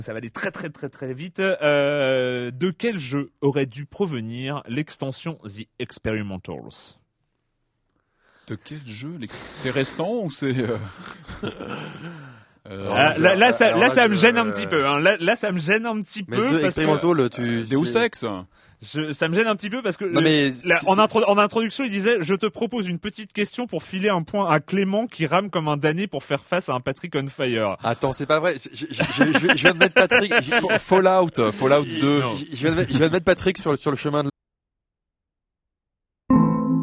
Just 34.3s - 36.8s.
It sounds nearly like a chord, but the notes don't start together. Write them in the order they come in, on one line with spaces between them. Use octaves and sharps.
C4 A3 E3